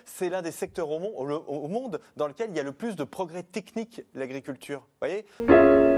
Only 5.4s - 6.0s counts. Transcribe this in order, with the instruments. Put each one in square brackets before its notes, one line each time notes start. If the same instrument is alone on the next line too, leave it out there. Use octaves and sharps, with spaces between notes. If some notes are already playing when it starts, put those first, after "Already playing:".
Already playing: [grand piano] A#3
C#4 F4 G#4 E5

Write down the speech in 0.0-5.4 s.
C'est l'un des secteurs au, mon- au- au monde dans lequel il y a le plus de progrès techniques, l'agriculture. Voyez?